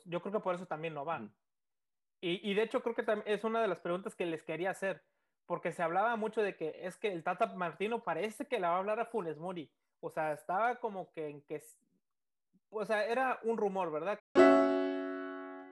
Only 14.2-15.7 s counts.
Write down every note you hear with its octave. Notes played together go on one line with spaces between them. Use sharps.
C#4 F#4 E5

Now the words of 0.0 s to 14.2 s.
Yo creo que por eso también no van. Y, de hecho creo que es una de las preguntas que les quería hacer. porque se hablaba mucho de que es que el Tata Martino parece que le va a hablar a Funes Mori. O sea, estaba como que en que, o sea, era un rumor, ¿verdad?